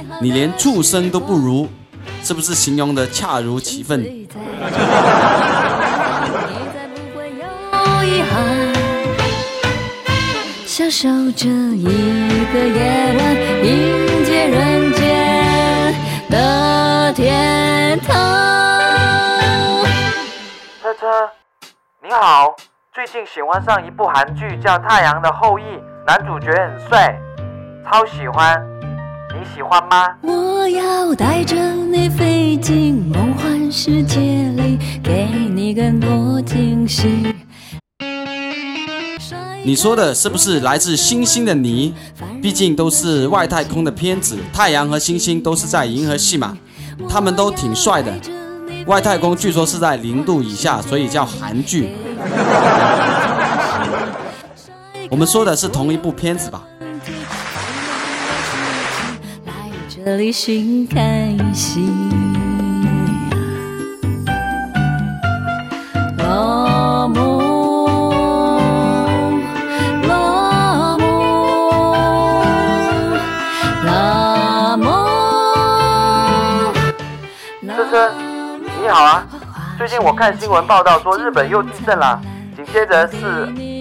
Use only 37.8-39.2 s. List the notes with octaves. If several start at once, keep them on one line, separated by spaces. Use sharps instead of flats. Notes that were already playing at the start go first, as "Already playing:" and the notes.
C#4
C#4
D4
C#4
D#4
D#4
E4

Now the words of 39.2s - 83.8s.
你说的是不是来自星星的你？毕竟都是外太空的片子，太阳和星星都是在银河系嘛，他们都挺帅的。外太空据说是在零度以下，所以叫韩剧。我们说的是同一部片子吧？这里心开心。落寞，落寞，落寞。思思，你好啊！最近我看新闻报道说日本又地震了，紧接着是。